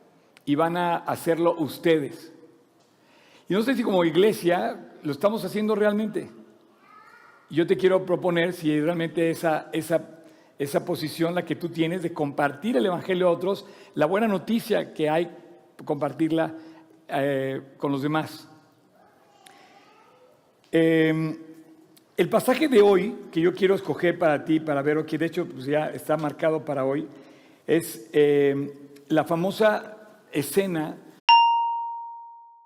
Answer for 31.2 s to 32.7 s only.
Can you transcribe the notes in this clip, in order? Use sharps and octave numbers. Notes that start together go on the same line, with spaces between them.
A#5